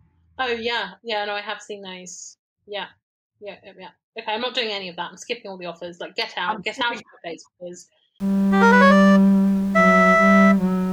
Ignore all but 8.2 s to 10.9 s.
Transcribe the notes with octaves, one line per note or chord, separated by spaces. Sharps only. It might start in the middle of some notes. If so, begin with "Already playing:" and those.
Already playing: G3
G4
A#4
B4
C#5
D5
F#3 E5
G3
F#3